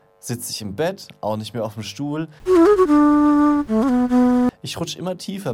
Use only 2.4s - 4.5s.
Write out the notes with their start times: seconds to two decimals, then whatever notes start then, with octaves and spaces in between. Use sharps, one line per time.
2.47 F#4
2.56 E4
2.66 G#4
2.77 F#4
2.87 D4
3.68 A3
3.83 C#4
3.89 B3
4.09 B3